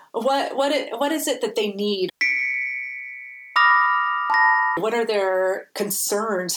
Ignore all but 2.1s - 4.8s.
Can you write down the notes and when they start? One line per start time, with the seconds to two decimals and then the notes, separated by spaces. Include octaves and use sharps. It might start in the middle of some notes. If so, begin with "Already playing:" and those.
2.21 B6 C#7 D7
3.56 B5 D6 D#6 F6 A#6 F7
4.30 A5 B5 A#6